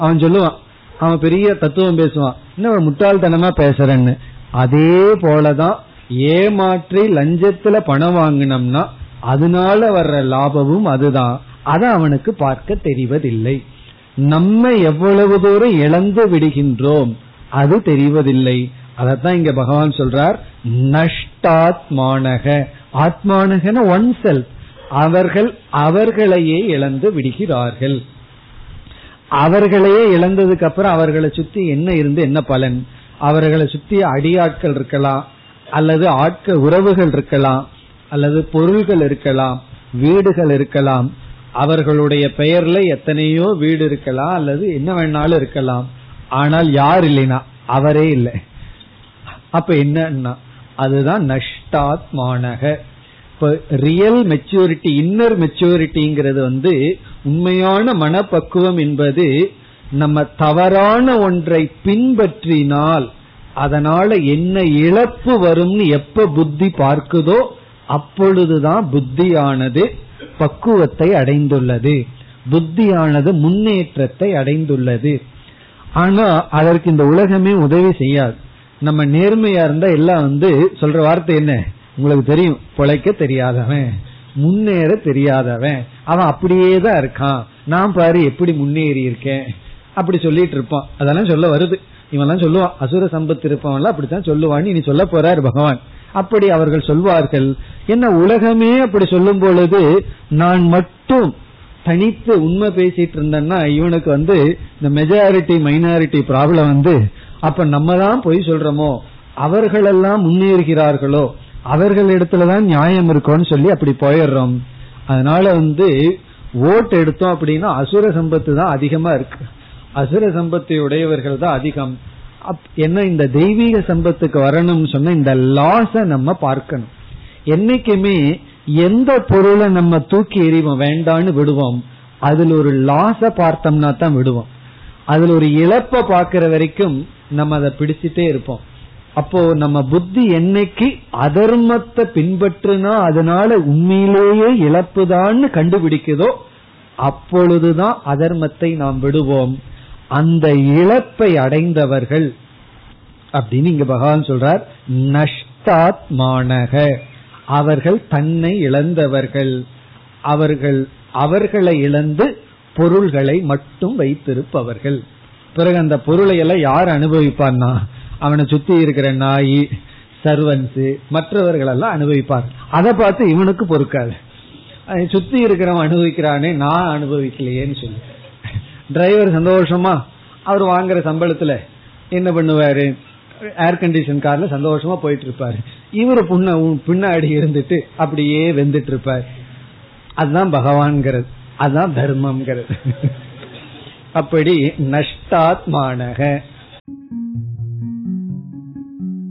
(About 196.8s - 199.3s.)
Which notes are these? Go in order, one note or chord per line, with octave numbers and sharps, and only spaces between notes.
C#4
A#3
A#2
A#2
A#3
F#3
C#3
C#4
C#4
F#3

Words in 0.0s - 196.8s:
அவன் சொல்லுவான். அவன் பெரிய தத்துவம் பேசுவான். இன்னும் முட்டாள்தனமா பேசுறேன்னு? அதே போலதான் ஏமாற்றி லஞ்சத்துல பணம் வாங்கினோம்னா அதனால வர்ற லாபமும் அதுதான். அதை அவனுக்கு பார்க்க தெரிவதில்லை. நம்ம எவ்வளவு தூரம் இழந்து விடுகின்றோம் அது தெரிவதில்லை. அதத்தான் இங்க பகவான் சொல்றார் நஷ்டாத்மானக. ஆத்மானகன ஒன் செல்ஃப் அவர்கள் அவர்களையே இழந்து விடுகிறார்கள். அவர்களையே இழந்ததுக்கு அப்புறம் அவர்களை சுத்தி என்ன இருந்து என்ன பலன்? அவர்களை சுத்தி அடியாட்கள் இருக்கலாம் அல்லது ஆட்கள் உறவுகள் இருக்கலாம் அல்லது பொருள்கள் இருக்கலாம் வீடுகள் இருக்கலாம். அவர்களுடைய பெயர்ல எத்தனையோ வீடு இருக்கலாம் அல்லது என்ன வேணாலும் இருக்கலாம். ஆனால் யார் இல்லைனா அவரே இல்லை. அப்ப என்னன்னா அதுதான் நஷ்டாத்மானக. இப்ப ரியல் மெச்சூரிட்டி இன்னர் மெச்சூரிட்டிங்கிறது வந்து உண்மையான மனப்பக்குவம் என்பது நம்ம தவறான ஒன்றை பின்பற்றினால் அதனால என்ன இழப்பு வரும்னு எப்ப புத்தி பார்க்குதோ அப்பொழுதுதான் புத்தியானது பக்குவத்தை அடைந்துள்ளது. புத்தியானது முன்னேற்றத்தை அடைந்துள்ளது. ஆனா அதற்கு இந்த உலகமே உதவி செய்யாது. நம்ம நேர்மையா இருந்தா எல்லாம் வந்து சொல்ற வார்த்தை என்ன? உங்களுக்கு தெரியும். பொழைக்க தெரியாதவன். முன்னேற தெரியாதவன். அவன் அப்படியே தான் இருக்கான். நான் பாரு எப்படி முன்னேறி இருக்கேன். அப்படி சொல்லிட்டு இருப்பான். அதெல்லாம் சொல்ல வருது. இவெல்லாம் சொல்லுவான் அசுர சம்பத்து இருப்பவன்லாம் அப்படித்தான் சொல்லுவான்னு இனி சொல்ல போறார் பகவான். அப்படி அவர்கள் சொல்வார்கள். என்ன உலகமே அப்படி சொல்லும் பொழுது நான் மட்டும் தனித்து உண்மை பேசிட்டு இருந்தேன்னா இவனுக்கு வந்து இந்த மெஜாரிட்டி மைனாரிட்டி ப்ராப்ளம் வந்து அப்ப நம்ம தான் பொய் சொல்றோமோ? அவர்களெல்லாம் முன்னேறுகிறார்களோ? அவர்கள் இடத்துலதான் நியாயம் இருக்கும்னு சொல்லி அப்படி போயிடுறோம். அதனால வந்து ஓட்டு எடுத்தோம் அப்படின்னா அசுர சம்பத்து தான் அதிகமா இருக்கு. அசுர சம்பத்தை உடையவர்கள் தான் அதிகம். என்ன இந்த தெய்வீக சம்பத்துக்கு வரணும்னு சொன்னா இந்த லாஸ நம்ம பார்க்கணும். என்னைக்குமே எந்த பொருளை நம்ம தூக்கி எறிவோம் வேண்டான்னு விடுவோம் அதுல ஒரு லாஸ பார்த்தோம்னா தான் விடுவோம். அதுல ஒரு இழப்ப பாக்குற வரைக்கும் நம்ம அதை பிடிச்சிட்டே இருப்போம். அப்போ நம்ம புத்தி என்னைக்கு அதர்மத்தை பின்பற்றுனா அதனால உண்மையிலேயே இழப்புதான்னு கண்டுபிடிக்குதோ அப்பொழுதுதான் அதர்மத்தை நாம் விடுவோம். அந்த இழப்பை அடைந்தவர்கள் அப்படின்னு இங்க பகவான் சொல்றார் நஷ்டாத்மானக. அவர்கள் தன்னை இழந்தவர்கள். அவர்கள் அவர்களை இழந்து பொருள்களை மட்டும் வைத்திருப்பவர்கள். பிறகு அந்த பொருளை எல்லாம் யார் அனுபவிப்பான்னா? அவனை சுத்தி இருக்கிற நாய் சர்வன்ஸ் மற்றவர்கள் எல்லாம் அனுபவிப்பார். அதை பார்த்து இவனுக்கு பொறுக்காது. சுத்தி இருக்கிறவன் அனுபவிக்கிறானே நான் அனுபவிக்கலையேன்னு சொல்லி. டிரைவர் சந்தோஷமா? அவர் வாங்குற சம்பளத்துல என்ன பண்ணுவாரு? ஏர் கண்டிஷன் கார்ல சந்தோஷமா போயிட்டு இருப்பாரு இவரு புண்ண பின்னாடி இருந்துட்டு அப்படியே வெந்துட்டு இருப்பார் அதுதான் பகவான்கிறது. அதான் தர்மம்ங்கிறது. அப்படி நஷ்டாத்மானக.